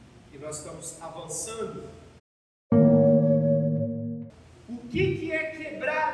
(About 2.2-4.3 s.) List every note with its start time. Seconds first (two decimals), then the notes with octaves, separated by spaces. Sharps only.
2.72 A2 D#3 A#3 C#5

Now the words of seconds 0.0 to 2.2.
que nós estamos avançando,